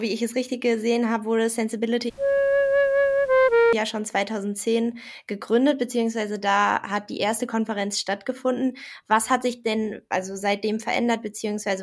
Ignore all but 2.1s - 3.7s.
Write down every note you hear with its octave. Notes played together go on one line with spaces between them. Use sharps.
C#5
C5
A#4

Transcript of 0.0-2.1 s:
wie ich es richtig gesehen habe, wurde Sensibility